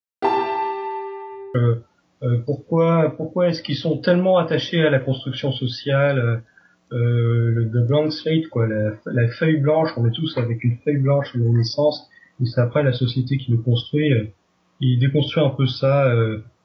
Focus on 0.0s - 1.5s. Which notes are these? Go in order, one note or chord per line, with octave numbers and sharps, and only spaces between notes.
G4 A5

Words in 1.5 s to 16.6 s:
Euh, euh, pourquoi pourquoi est-ce qu'ils sont tellement attachés à la construction sociale euh, le the blank slate quoi la, feuille blanche on est tous avec une feuille blanche de naissance et c'est après la société qui le construit euh, il déconstruit un peu ça euh,